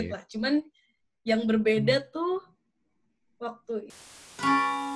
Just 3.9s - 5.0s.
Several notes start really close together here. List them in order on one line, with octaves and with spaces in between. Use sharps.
B4 C#4 D5